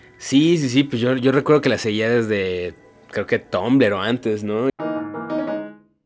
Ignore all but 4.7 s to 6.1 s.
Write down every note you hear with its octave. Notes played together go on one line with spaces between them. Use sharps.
E3 A#3 D#4
G#2
E3 A#3
E2 D#4
C#4
G#3 D#4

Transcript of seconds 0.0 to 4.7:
Sí, sí, sí, pues yo, yo recuerdo que la seguía desde, creo que Tumblr o antes, ¿no?